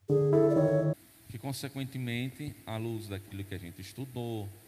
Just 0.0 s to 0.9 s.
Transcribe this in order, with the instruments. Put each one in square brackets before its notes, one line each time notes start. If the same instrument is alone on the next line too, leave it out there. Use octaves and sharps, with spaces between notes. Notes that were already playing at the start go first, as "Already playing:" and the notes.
[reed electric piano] D3 [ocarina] G#4
[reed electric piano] E4 [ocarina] A4
[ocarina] D5
[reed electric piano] D#3 [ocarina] C#5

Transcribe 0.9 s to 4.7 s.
Que, consequentemente, à luz daquilo que a gente estudou,